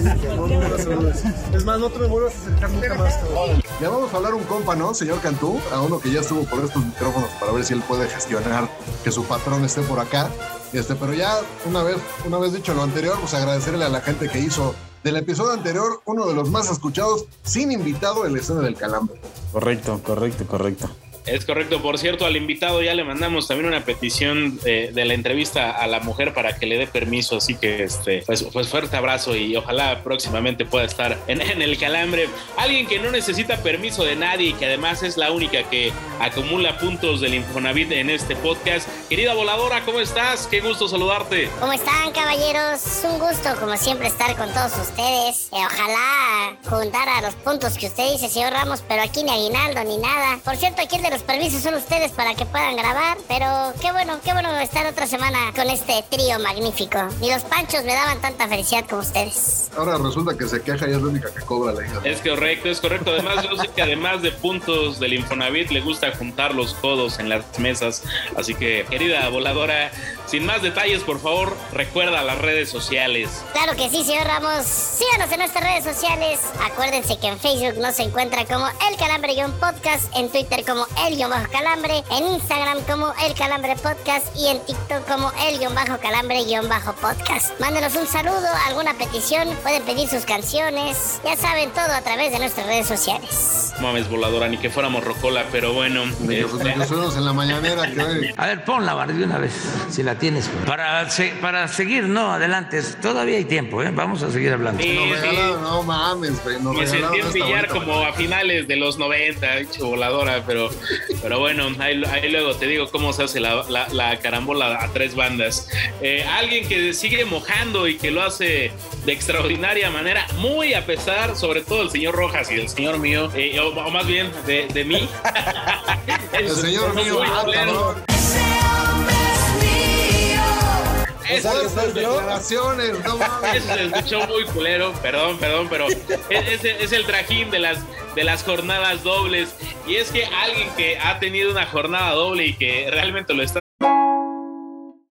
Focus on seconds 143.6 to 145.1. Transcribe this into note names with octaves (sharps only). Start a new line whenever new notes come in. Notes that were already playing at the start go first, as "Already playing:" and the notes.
C#4 E4 C#5 G#5